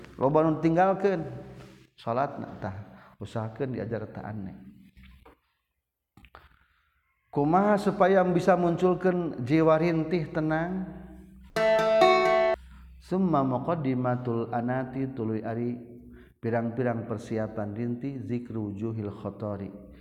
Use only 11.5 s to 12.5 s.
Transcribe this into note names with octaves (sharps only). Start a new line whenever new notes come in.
A3
A3
F#4
A3